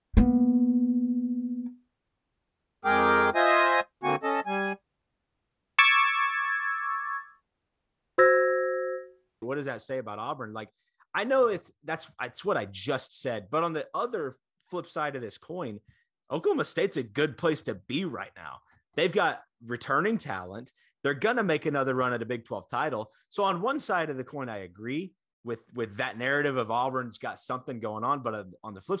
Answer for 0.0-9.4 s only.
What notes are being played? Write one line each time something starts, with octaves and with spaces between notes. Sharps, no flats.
A#3 B3
F2 G#3 G#4 A#4 G5 D6
F4 C5 D#5 E5 G#5 D#6
D3 A#3 C4 F#4 G#5 C#6
C#4 A4 D#5 A5
G3 G#5
C#6 D6 E6 G#6 A6
F#4 C5 E6 G#6 A#6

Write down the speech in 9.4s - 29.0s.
What does that say about Auburn? Like, I know it's that's that's what I just said, but on the other flip side of this coin, Oklahoma State's a good place to be right now. They've got returning talent. They're gonna make another run at a Big 12 title. So on one side of the coin, I agree with with that narrative of Auburn's got something going on, but on- on the flip